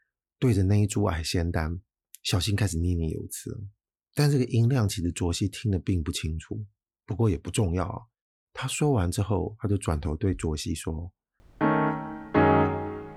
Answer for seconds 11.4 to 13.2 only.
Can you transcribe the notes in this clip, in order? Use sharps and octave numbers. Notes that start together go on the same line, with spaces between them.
D#3 A3 C#4
F#2 D#3 G#3 C#4 G#4